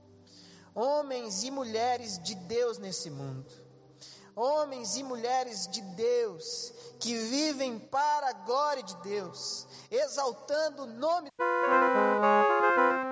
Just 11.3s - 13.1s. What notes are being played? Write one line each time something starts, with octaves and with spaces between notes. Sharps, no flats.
F4 B4
C#5
C4 C5
B4
G#3
G#4 C#5
F4
C5
C4 B4
C5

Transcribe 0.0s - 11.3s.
homens e mulheres de Deus nesse mundo, homens e mulheres de Deus que vivem para a glória de Deus, exaltando o nome